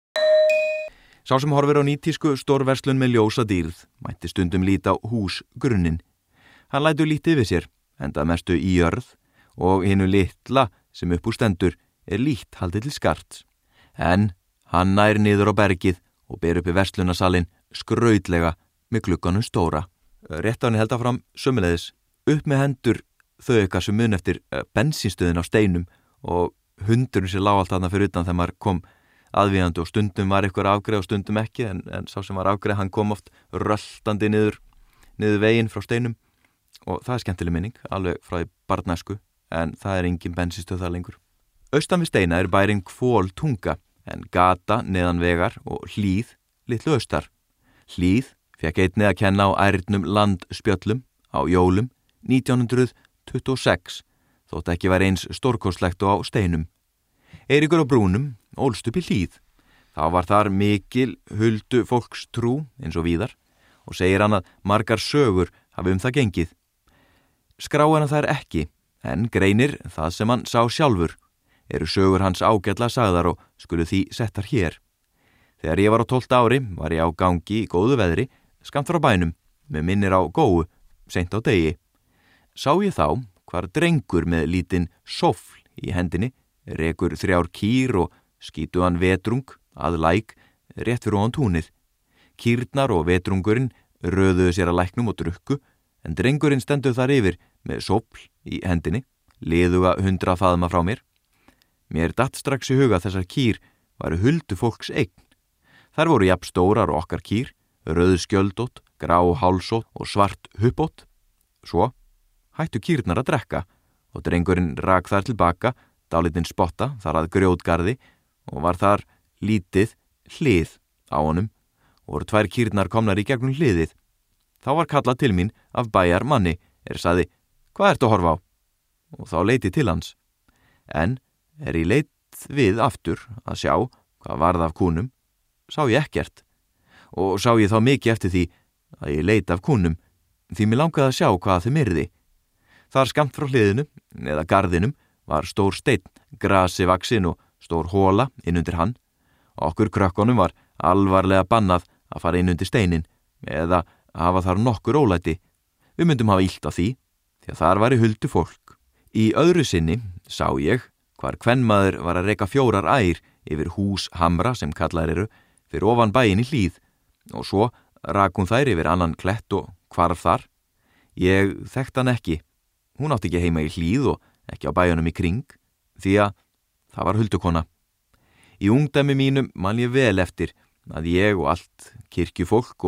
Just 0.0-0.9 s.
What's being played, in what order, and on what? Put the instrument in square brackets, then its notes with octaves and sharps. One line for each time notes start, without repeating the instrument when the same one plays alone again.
[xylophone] D#5
D#7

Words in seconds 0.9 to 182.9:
Sá sem horfir á nýtísku stórverslun með ljósa dýrð mætti stundum líta á húsgrunnin. Hann lætu lítið við sér, endað mestu í jörð og hinnu litla sem upp úr stendur er lít haldið til skart. En hann nær niður á bergið og ber upp í verslunasalinn skraudlega með glukkanum stóra. Rétt á hann held að fram sömulegis upp með hendur þau eitthvað sem mun eftir eh, bensinstöðin á steinum og hundurinn sem lág allt aðna fyrir utan þegar maður kom aðvíðandi og stundum var ykkur afgreð og stundum ekki en, en sá sem var afgreð hann kom oft röldandi niður, niður veginn frá steinum og það er skemmtileg minning, alveg frá því barnæsku en það er engin bensinstöð það lengur. Austan við steina er bæring kvól tunga en gata neðan vegar og hlýð litlu austar. Hlýð fekk einni að kenna á ærnum landspjöllum á jólum 1926 þótt ekki var eins stórkoslegt og á steinum. Eirikur á brúnum ólst upp í hlýð. Þá var þar mikil huldu fólks trú eins og víðar og segir hann að margar sögur hafi um það gengið. Skráina þær ekki, en greinir það sem hann sá sjálfur. Eru sögur hans ágætla sagðar og skulu því settar hér. Þegar ég var á 12 ári var ég á gangi í góðu veðri, skamt frá bænum, með minnir á góu, seint á degi. Sá ég þá hvar drengur með lítinn sofl í hendinni, rekur þrjár kýr og skýtu hann vetrung að læk rétt fyrir ofan túnið. Kýrnar og vetrungurinn röðuðu sér að læknum og drukku en drengurinn stenduð þar yfir með sopl í hendinni, liðuga hundra faðma frá mér. Mér datt strax í huga þessar kýr varu huldu fólks eign. Þar voru jafn stórar og okkar kýr, röðu skjöldótt, grá hálsótt og svart huppótt. Svo hættu kýrnar að drekka og drengurinn rak þar tilbaka, dálitinn spotta þar að grjótgarði og var þar lítið hlið á honum og voru tvær kýrnar komnar í gegnum hliðið. Þá var kallað til mín af bæjar manni er saði, hvað ert að horfa á? Og þá leiti til hans. En er ég leitt við aftur að sjá hvað varð af kúnum, sá ég ekkert. Og sá ég þá mikið eftir því að ég leiti af kúnum, því mér langaði að sjá hvað þeim yrði. Þar skamt frá hliðinu, eða gardinum, var stór steinn, grasi vaksin og stór hóla inn undir hann. Okkur krökkunum var alvarlega bannað að fara inn undir steinin eða hafa þar nokkur ólæti. Við myndum hafa ílt á því, því að þar var í huldu fólk. Í öðru sinni sá ég hvar kvennmaður var að reyka fjórar ær yfir hús hamra sem kallar eru fyrir ofan bæin í hlýð og svo rak hún þær yfir annan klett og hvarf þar. Ég þekkt hann ekki. Hún átti ekki heima í hlýð og ekki á bæjunum í kring því að það var huldukonna. Í ungdæmi mínum man ég vel eftir að ég og allt kirkjufólk